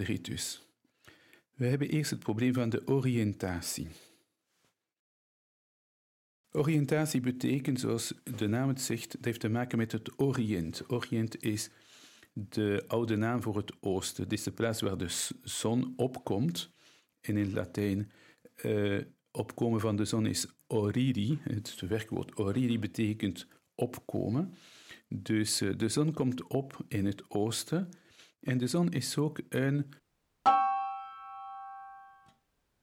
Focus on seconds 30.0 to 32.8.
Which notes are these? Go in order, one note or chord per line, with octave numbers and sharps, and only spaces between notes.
G5 C#6 E6